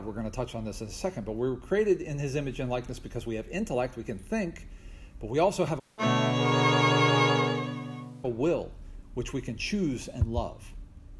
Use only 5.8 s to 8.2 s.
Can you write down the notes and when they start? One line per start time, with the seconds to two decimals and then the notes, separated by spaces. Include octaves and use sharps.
6.00 B2 D3 A3 B3 C#5
6.39 G#4 A#4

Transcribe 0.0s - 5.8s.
We're going to touch on this in a second, but we're created in his image and likeness because we have intellect, we can think, but we also have